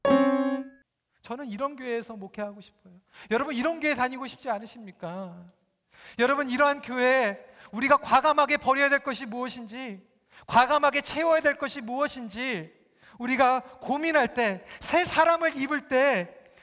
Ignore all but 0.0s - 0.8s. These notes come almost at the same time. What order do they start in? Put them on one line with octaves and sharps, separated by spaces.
C#5 C#4 C4